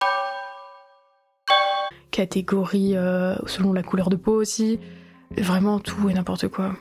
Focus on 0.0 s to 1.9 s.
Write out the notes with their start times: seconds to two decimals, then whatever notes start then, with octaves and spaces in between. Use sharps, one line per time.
0.01 C#5 G5 B5 D6 G6
1.48 D5 G5 C#6 G6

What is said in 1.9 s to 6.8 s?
catégories euh, selon la couleur de peau aussi. Vraiment tout et n'importe quoi.